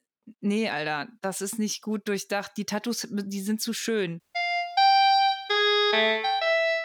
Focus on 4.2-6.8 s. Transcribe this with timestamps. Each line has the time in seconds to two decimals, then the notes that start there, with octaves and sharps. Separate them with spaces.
4.35 F5
4.77 G5
5.50 G#4
5.93 A3
6.24 G5
6.41 E5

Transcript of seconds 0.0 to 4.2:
Nee, Alter, das ist nicht gut durchdacht. Die Tattoos, die sind zu schön.